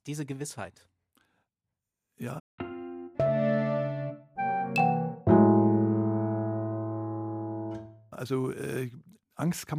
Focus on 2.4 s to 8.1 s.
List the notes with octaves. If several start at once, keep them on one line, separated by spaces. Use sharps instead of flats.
C4 F4 F5
C#3 A3 D4 E5
C3 F#3 A#3 G5
E3 F#5 G5 E7
A2 F#3 G#3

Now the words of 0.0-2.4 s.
diese Gewissheit. Ja,